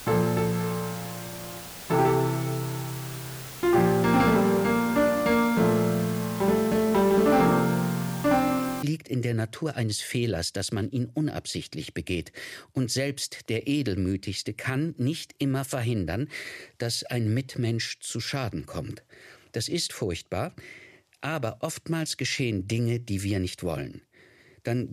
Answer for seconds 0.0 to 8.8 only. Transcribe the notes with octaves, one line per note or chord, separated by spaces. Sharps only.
A#2 F3 A4
A4
C3 E3 A4
G4
A4
F4
A#2 F3 G4
A#3
C4
A#3
A3
G3
A#3
D4
A#3
A#2 F3 A3
G3
A3
A3
G3
G3
A3
D4
C4
C3 F3 A#3
D4
C4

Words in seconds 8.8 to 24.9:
liegt in der Natur eines Fehlers, dass man ihn unabsichtlich begeht, und selbst der Edelmütigste kann nicht immer verhindern, dass ein Mitmensch zu Schaden kommt. Das ist furchtbar, aber oftmals geschehen Dinge, die wir nicht wollen. Dann